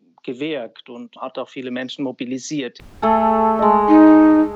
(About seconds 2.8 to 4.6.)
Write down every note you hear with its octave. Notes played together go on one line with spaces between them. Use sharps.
A3 G#4 A4
G#3 D#5
D#4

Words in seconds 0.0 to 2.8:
gewirkt und hat auch viele Menschen mobilisiert.